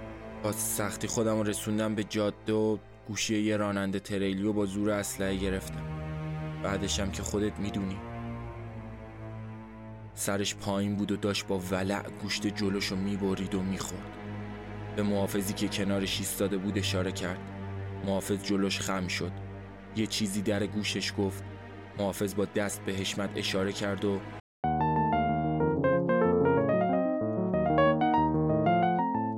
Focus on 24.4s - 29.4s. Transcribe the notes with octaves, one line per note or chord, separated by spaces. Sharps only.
D#2 F#5
D#3 A5
A3 A5
D#2 F5
D#2
D#3
F2 A#4
C#3
C5
F3
A#3 C5
A4
F2
A4
C#3 A#4
A2 C#5
F#3 D#5
F5
C4 D#5
D#4
A2
F#3
D#2 D#5
D#3 F5
C#5
A#3
D#4 F#5
D#2 A#5
D#3
A2 D#5
F3 F5
A3 F#5
C4 A#5
A2 A5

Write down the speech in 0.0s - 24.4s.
با سختی خودم رسوندم به جاده و گوشی یه راننده تریلی و با زور اسلحه گرفتم. بعدشم که خودت می‌دونی. سرش پایین بود و داشت با ولع گوشت جلوشو می‌برید و می‌خورد. به محافظی که کنارش ایستاده بود اشاره کرد. محافظ جلوش خم شد. یه چیزی در گوشش گفت. محافظ با دست به حشمت اشاره کرد و